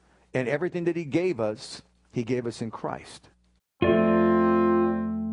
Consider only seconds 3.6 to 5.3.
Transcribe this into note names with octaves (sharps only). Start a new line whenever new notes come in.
F2 A3 C4 F4 D5